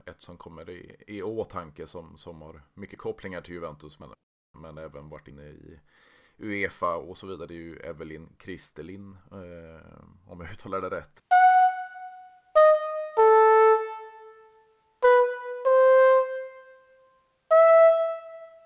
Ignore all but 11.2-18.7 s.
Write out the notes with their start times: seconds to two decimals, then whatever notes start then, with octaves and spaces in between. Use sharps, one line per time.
11.32 F#5
12.56 D#5
13.18 A4
15.03 B4
15.66 C5
17.51 E5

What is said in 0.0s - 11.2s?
Ett som kommer i, i åtanke som, som har mycket kopplingar till Juventus men, men även varit inne i Uefa och så vidare. Det är ju Evelyn Kristelin, eh, om jag uttalar det rätt.